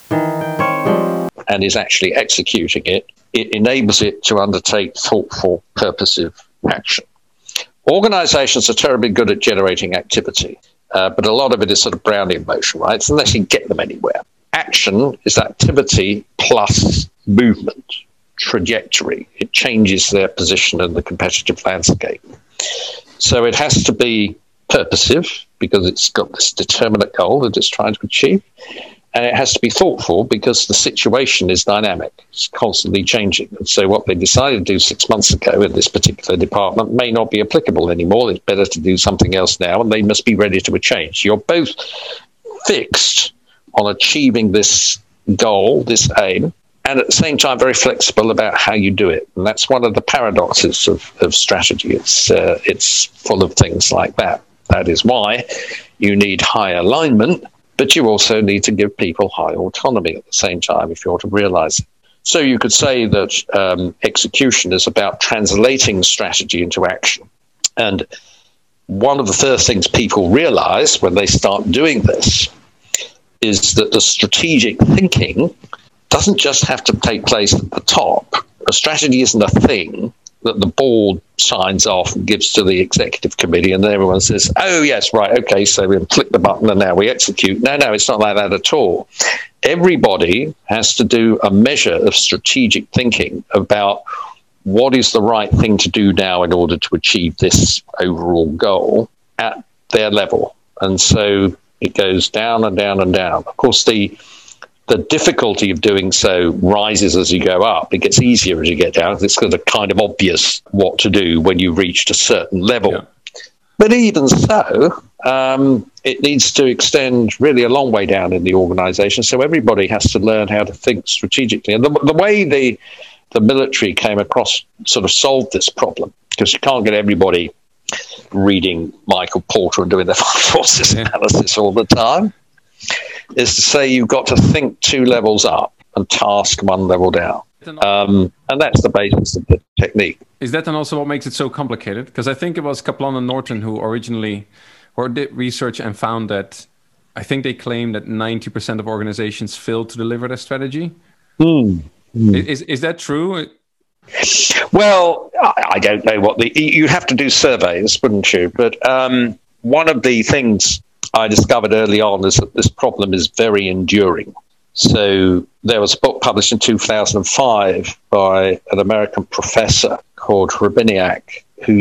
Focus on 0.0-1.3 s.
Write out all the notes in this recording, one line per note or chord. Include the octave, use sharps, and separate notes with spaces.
D#3 E3
G5
C4 C#5 F5
F3 G3 G#3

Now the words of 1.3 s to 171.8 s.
and is actually executing it, it enables it to undertake thoughtful, purposive action. Organizations are terribly good at generating activity. Uh, but a lot of it is sort of Brownian motion, right? It's unless you get them anywhere. Action is activity plus movement, trajectory. It changes their position in the competitive landscape. So it has to be purposive because it's got this determinate goal that it's trying to achieve and it has to be thoughtful because the situation is dynamic. It's constantly changing. And so what they decided to do six months ago in this particular department may not be applicable anymore. It's better to do something else now, and they must be ready to a change. You're both fixed on achieving this goal, this aim, and at the same time very flexible about how you do it. And that's one of the paradoxes of, of strategy. It's uh, it's full of things like that. That is why you need high alignment but you also need to give people high autonomy at the same time if you're to realize it. So you could say that um, execution is about translating strategy into action. And one of the first things people realize when they start doing this is that the strategic thinking doesn't just have to take place at the top. A strategy isn't a thing that the board signs off and gives to the executive committee, and then everyone says, "Oh yes, right, okay." So we click the button and now we execute. No, no, it's not like that at all. Everybody has to do a measure of strategic thinking about what is the right thing to do now in order to achieve this overall goal at their level, and so it goes down and down and down. Of course, the the difficulty of doing so rises as you go up. It gets easier as you get down. It's kind of kind of obvious what to do when you've reached a certain level. Yeah. But even so, um, it needs to extend really a long way down in the organization. So everybody has to learn how to think strategically. And the, the way the, the military came across sort of solved this problem, because you can't get everybody reading Michael Porter and doing their forces yeah. analysis all the time is to say you've got to think two levels up and task one level down. Um, and that's the basis of the technique. Is that then also what makes it so complicated? Because I think it was Kaplan and Norton who originally or did research and found that I think they claim that 90% of organizations fail to deliver their strategy. Mm. Mm. Is, is that true? Well, I don't know what the you have to do surveys, wouldn't you? But um, one of the things I discovered early on is that this problem is very enduring. So there was a book published in 2005 by an American professor called Hrebiniak, who